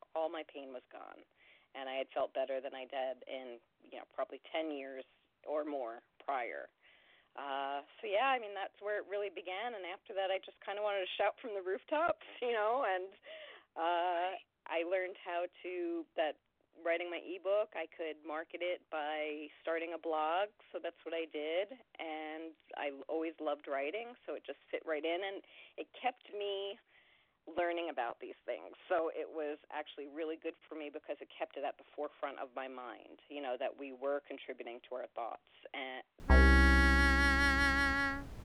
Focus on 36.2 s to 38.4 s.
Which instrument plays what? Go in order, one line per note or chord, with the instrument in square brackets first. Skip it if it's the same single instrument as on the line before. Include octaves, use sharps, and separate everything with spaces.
[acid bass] C2 [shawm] C#4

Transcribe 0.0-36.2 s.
all my pain was gone, and I had felt better than I did in you know probably ten years or more prior. Uh, so yeah, I mean that's where it really began, and after that, I just kind of wanted to shout from the rooftops, you know, and uh, I learned how to that writing my ebook, I could market it by starting a blog. So that's what I did. And I always loved writing, so it just fit right in. And it kept me learning about these things. So it was actually really good for me because it kept it at the forefront of my mind, you know, that we were contributing to our thoughts and